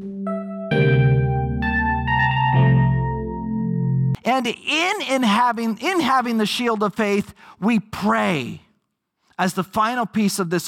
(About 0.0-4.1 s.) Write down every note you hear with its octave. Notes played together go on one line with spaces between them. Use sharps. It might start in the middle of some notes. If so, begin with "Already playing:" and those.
Already playing: G3
E5
D2 C3 G3 A#3 G5
A5
A#5
A5
A#5
C2 C3 F3 A3 A#5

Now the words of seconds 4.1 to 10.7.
and in, in having in having the shield of faith, we pray as the final piece of this